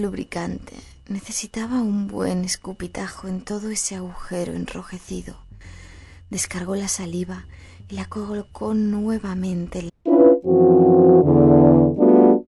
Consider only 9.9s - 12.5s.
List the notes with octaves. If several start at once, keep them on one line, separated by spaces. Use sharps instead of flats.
C#4 D4 E4 F4 B4
F#2 E3 F3 C4 F#4
E2 D3
G3 A3 B3 D4 F4 F#4